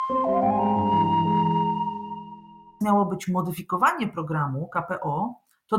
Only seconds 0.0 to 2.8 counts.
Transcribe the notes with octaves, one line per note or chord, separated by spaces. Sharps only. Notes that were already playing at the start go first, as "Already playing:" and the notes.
Already playing: C6
C4
G3 E5
F5
G#2 G5
G#5
G#3 A#5
G2
E3
E3
G#3